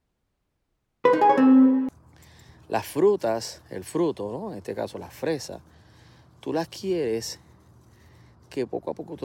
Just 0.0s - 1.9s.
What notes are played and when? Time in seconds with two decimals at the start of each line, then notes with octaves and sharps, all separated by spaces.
1.05 B4
1.13 D#4
1.21 G#4
1.29 C#5
1.37 C4